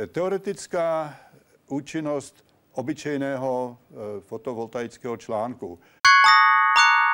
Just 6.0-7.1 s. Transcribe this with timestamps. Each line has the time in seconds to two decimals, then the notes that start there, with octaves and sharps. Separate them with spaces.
6.05 C#6 F#6 G#6 C7 C#7 F#7
6.24 A5 D#6 A#6
6.76 A#5 D6 F#6 C#7